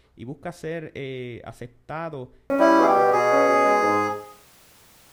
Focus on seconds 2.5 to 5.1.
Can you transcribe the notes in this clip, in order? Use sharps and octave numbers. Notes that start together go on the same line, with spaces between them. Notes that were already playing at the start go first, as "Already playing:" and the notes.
Already playing: C#4
G3 E4
B2 G#4
G4
B2
B2 G#4
C#4
B2
G#3
G#2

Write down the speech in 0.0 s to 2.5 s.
y busca ser eh, aceptado